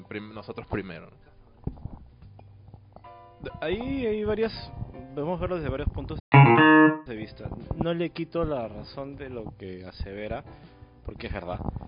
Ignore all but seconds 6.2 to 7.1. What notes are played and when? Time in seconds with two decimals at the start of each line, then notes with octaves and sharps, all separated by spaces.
6.34 C#3
6.46 A#2
6.58 D#3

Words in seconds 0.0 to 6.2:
prim- nosotros primero. Ahí hay varias, podemos verlo desde varios puntos